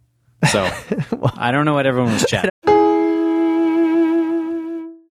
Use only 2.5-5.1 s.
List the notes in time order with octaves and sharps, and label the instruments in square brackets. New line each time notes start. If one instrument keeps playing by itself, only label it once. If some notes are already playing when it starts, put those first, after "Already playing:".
[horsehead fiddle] E4 [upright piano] G#4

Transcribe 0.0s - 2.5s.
So I don't know what everyone was chatting.